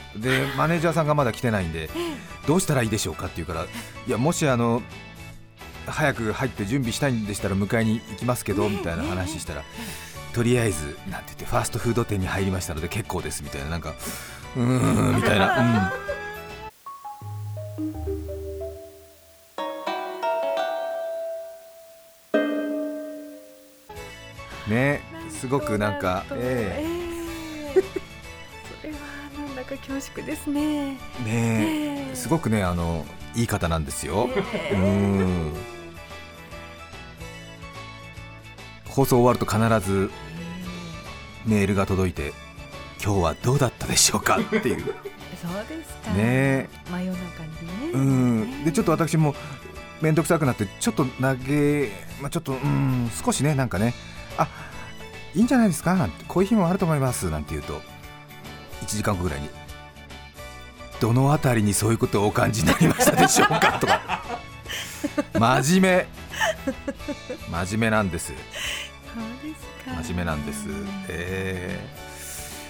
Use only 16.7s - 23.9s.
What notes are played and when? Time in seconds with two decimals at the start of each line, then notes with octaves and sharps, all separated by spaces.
16.86 C#6
17.05 G#5
17.22 G#2
17.57 D#5
17.78 D#4
17.95 D#2
18.07 G4
18.28 D5
18.61 E5
19.58 D#4 C#5
19.87 E4 F#4 G4
20.23 A#4 E5
20.43 C#4
20.57 G4 F#5
22.34 D4 C5 D#5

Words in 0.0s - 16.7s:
でマネージャーさんがまだ来てないんでどうしたらいいでしょうかって言うからいやもしあの早く入って準備したいんでしたら迎えに行きますけどみたいな話したらとりあえずなんて言ってファーストフード店に入りましたので結構ですみたいななんかうーんみたいな、